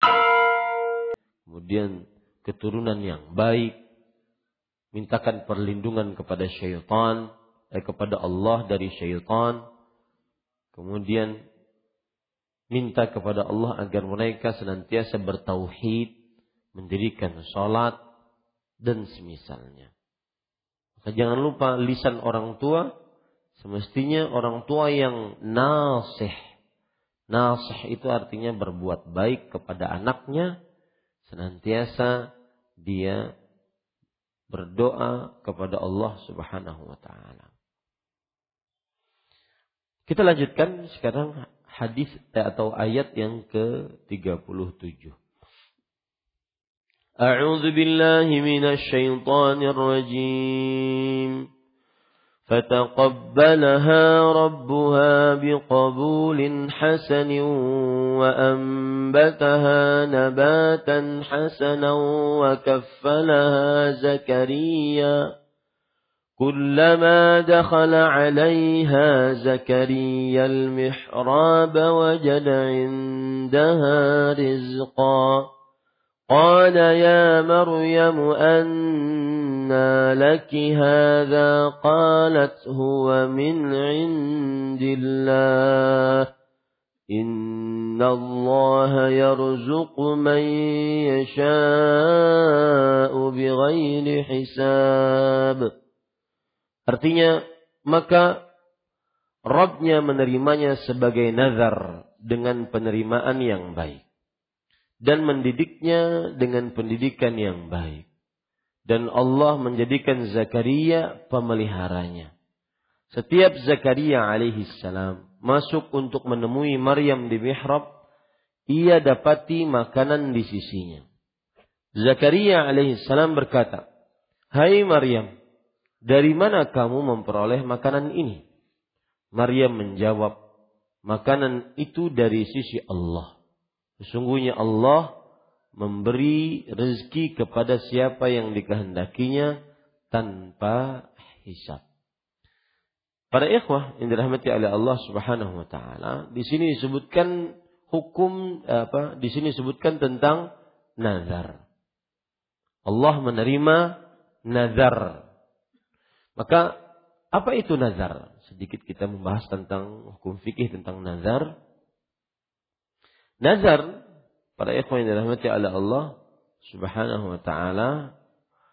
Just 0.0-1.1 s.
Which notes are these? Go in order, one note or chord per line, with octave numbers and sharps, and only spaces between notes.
A#4 F5 A#5 B5 E6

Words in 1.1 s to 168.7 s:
kemudian keturunan yang baik, mintakan perlindungan kepada syaitan, eh, kepada Allah dari syaitan. Kemudian minta kepada Allah agar mereka senantiasa bertauhid, mendirikan sholat dan semisalnya. Maka jangan lupa lisan orang tua, semestinya orang tua yang nasih. Nasih itu artinya berbuat baik kepada anaknya, senantiasa dia berdoa kepada Allah Subhanahu wa taala. Kita lanjutkan sekarang hadis atau ayat yang ke-37. أعوذ بالله من الشيطان الرجيم. فتقبلها ربها بقبول حسن وأنبتها نباتا حسنا وكفلها زكريا. كلما دخل عليها زكريا المحراب وجد عندها رزقا. قال يا مريم أنى لك هذا قالت هو من عند الله إن الله يرزق من يشاء بغير حساب Artinya, maka Rabbnya menerimanya sebagai nazar dengan penerimaan yang baik. Dan mendidiknya dengan pendidikan yang baik. Dan Allah menjadikan Zakaria pemeliharanya. Setiap Zakaria alaihi salam masuk untuk menemui Maryam di mihrab, ia dapati makanan di sisinya. Zakaria alaihi salam berkata, Hai Maryam, dari mana kamu memperoleh makanan ini? Maryam menjawab, makanan itu dari sisi Allah. Sesungguhnya Allah memberi rezeki kepada siapa yang dikehendakinya tanpa hisab. Para ikhwah yang dirahmati oleh Allah Subhanahu wa taala, di sini disebutkan hukum apa? Di sini disebutkan tentang nazar. Allah menerima nazar maka apa itu nazar? Sedikit kita membahas tentang hukum fikih tentang nazar. Nazar para ikhwan yang dirahmati oleh Allah Subhanahu wa taala